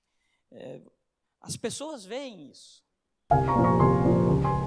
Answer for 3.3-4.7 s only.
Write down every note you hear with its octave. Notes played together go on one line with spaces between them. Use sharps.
C2 F5 G#5
A#5 C#6
A#2 F3
A#5 C#6
C2 G#5 C6
A#2 F3
C#2
G#5 C6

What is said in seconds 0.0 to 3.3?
é, as pessoas veem isso.